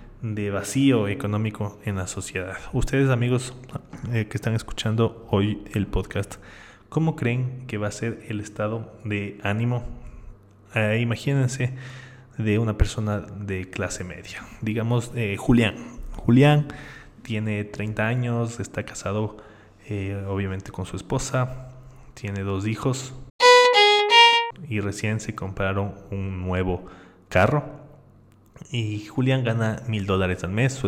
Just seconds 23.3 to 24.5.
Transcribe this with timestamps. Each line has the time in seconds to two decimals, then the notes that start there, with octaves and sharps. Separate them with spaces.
23.40 B4
23.75 G#4
24.10 A#4